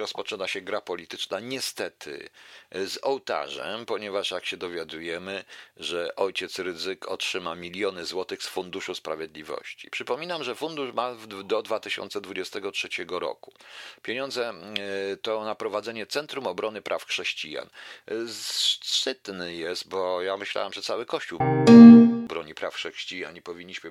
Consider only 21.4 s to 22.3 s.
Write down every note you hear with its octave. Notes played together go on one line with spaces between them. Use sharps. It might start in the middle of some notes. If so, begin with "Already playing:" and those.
Already playing: C3 D#3
A#3